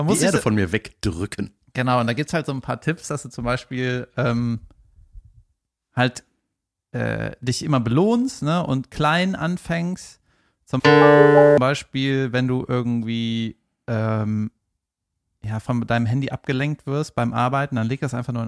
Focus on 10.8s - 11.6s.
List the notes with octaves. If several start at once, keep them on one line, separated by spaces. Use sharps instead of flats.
D3 A#4
D5 G#5 D6
G#4
D5 G#5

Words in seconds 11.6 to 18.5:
Beispiel, wenn du irgendwie ähm, ja, von deinem Handy abgelenkt wirst beim Arbeiten, dann leg das einfach nur in